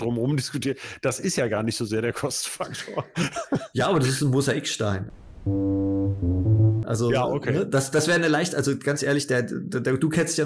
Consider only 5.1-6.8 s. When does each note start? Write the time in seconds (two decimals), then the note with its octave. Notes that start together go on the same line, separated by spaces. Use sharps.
5.46 G2
6.22 F2
6.31 F#2
6.45 A2
6.59 A2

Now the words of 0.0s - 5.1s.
drum herum diskutiert, das ist ja gar nicht so sehr der Kostenfaktor. Ja, aber das ist ein Mosaikstein.